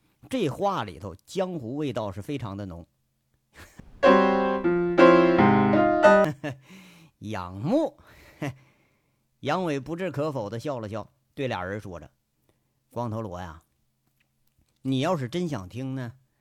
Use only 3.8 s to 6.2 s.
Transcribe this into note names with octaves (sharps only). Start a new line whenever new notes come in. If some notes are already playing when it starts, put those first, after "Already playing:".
G3 C4 F#4 C5 C#5
F3
F3 C4 E4 C5 C#5
G#2 C3
D#4 F4
G3 D#5 A5 F#6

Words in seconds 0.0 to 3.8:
这话里头江湖味道是非常的浓。